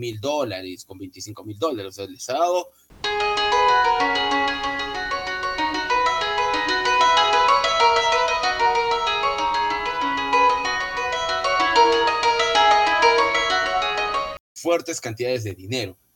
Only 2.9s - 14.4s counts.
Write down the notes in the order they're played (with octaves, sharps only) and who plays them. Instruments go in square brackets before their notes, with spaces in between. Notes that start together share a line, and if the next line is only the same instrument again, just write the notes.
[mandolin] G#4
D#5
G#4
B4
F#4
A#4
C#4
G#4
C#4
G#4
C#4
G#4
F#4
C#5
F#4
C#5
D#4
F#4
B4
E5
G#4
B4
D#4
F#4
B4
E5
G#4
B4
C#5
E5
A#4
E5
B4
D#5
F#4
A#4
A#4
E5
G#4
C#5
D#4
G#4
E4
B4
C#4
G#4
B4
D#5
F#4
C#5
B4
E5
F#4
C#5
E4
A#4
G#4
D#5
A#4
E5
G#4
D#5
E4
A#4
C#5
E5
F#4
C#5
G#4
D#5
C#5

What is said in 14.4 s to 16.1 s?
fuertes cantidades de dinero.